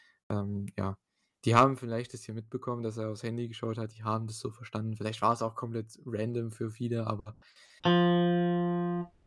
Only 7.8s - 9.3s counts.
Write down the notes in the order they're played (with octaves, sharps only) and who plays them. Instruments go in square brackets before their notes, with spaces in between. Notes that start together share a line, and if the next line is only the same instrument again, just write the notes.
[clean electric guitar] F3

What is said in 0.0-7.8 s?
ähm, ja, die haben vielleicht das hier mitbekommen, dass er aufs Handy geschaut hat. Die haben das so verstanden. Vielleicht war's auch komplett random für viele, aber